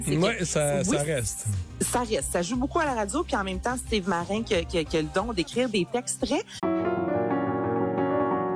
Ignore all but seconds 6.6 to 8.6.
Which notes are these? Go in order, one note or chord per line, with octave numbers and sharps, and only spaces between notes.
F#3 E4
A#2
F4
F#3
D4
A#2
F#3 C#4
A#2
A#2
F#3 C#4
F#3 C#4
A#2 D4
C#4
F#3